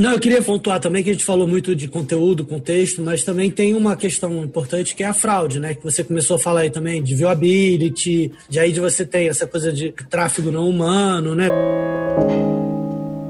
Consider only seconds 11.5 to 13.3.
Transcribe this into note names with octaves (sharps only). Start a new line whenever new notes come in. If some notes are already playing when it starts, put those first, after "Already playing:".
Already playing: E3 C5 C#5 D#5
C5
C#5
D#3 G#3 C#4 D#5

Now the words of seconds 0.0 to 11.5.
Não, eu queria pontuar também que a gente falou muito de conteúdo, contexto, mas também tem uma questão importante que é a fraude, né? Que você começou a falar aí também de viewability, de aí de você tem essa coisa de tráfego não humano, né?